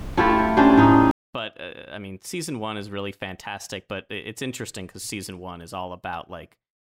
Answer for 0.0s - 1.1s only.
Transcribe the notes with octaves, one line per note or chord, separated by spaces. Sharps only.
A3 E4 F4 G4
C#4 D4 G4 C5
A2 D#4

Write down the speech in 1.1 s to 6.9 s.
but uh, I mean, season one is really fantastic. But it's interesting because season one is all about like